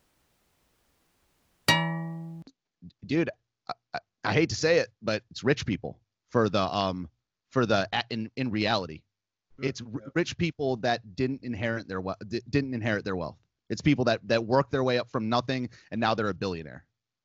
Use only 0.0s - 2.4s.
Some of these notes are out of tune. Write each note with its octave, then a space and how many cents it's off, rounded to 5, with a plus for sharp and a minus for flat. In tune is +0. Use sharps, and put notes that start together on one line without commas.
E3 +0 D5 -35 A#5 +35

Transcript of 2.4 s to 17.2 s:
dude, I, I, I hate to say it, but it's rich people for the um for the in in reality it's r- rich people that didn't inherit their wealth didn't inherit their wealth. It's people that that work their way up from nothing and now they're a billionaire.